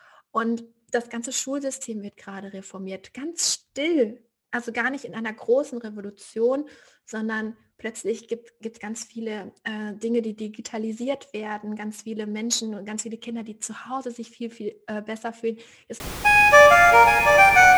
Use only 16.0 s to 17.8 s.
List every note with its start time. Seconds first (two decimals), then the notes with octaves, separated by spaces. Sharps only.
16.25 G#5
16.53 D5
16.71 F5
16.93 A#4
17.07 G#5
17.26 D5
17.38 G5
17.56 F#5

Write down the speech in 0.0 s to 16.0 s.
und das ganze Schulsystem wird gerade reformiert, ganz still. Also gar nicht in einer großen Revolution, sondern plötzlich gibt es ganz viele äh, Dinge, die digitalisiert werden, ganz viele Menschen und ganz viele Kinder, die zu Hause sich viel, viel äh, besser fühlen. Jetzt